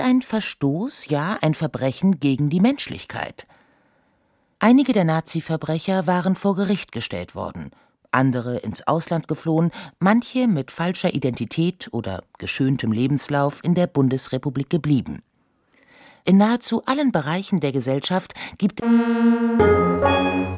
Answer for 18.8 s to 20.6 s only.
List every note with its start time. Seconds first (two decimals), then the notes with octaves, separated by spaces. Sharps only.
18.82 A#3
19.60 F2 G#4
20.02 F#2 C#5 G#5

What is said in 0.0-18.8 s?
ein Verstoß, ja ein Verbrechen gegen die Menschlichkeit. Einige der Nazi-Verbrecher waren vor Gericht gestellt worden, andere ins Ausland geflohen, manche mit falscher Identität oder geschöntem Lebenslauf in der Bundesrepublik geblieben. In nahezu allen Bereichen der Gesellschaft gibt